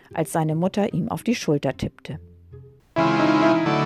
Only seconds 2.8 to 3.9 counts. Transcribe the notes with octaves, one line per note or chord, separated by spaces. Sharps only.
C#3 E3 G#3 C4 E4 F4
D#4
E4
D3 F#3 A3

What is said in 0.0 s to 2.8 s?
als seine Mutter ihm auf die Schulter tippte.